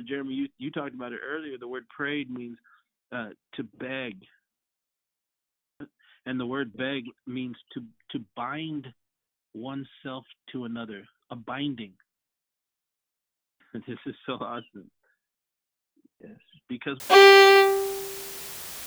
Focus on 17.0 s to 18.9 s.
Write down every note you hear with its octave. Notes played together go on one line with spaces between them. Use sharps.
G4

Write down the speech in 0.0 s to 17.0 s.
Jeremy, you, you talked about it earlier. The word prayed means uh, to beg. And the word beg means to, to bind oneself to another, a binding. This is so awesome Yes. because